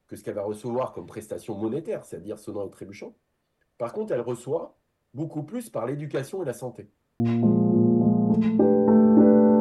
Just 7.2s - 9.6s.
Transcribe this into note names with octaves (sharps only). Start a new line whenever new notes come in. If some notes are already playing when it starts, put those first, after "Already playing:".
Already playing: A#2
F3 G#3
A#2
F3 G#3
A3
D4 G4 B4
A3
D4 G4 B4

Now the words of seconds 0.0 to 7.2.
que ce qu'elle va recevoir comme prestations monétaires, c'est-à-dire sonnant et trébuchant. Par contre, elle reçoit beaucoup plus par l'éducation et la santé.